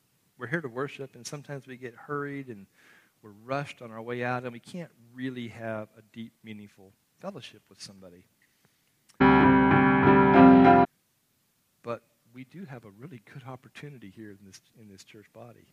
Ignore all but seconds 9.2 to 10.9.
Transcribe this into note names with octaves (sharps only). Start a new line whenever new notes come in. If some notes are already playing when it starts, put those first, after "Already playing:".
Already playing: D2 C3 G3
D2 C3 G3
D2 C3 G3
D2 C3 G3
F2 C3 G3 C4 F4
C3 G3 C4 F4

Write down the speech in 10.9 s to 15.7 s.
But we do have a really good opportunity here in this, in this church body.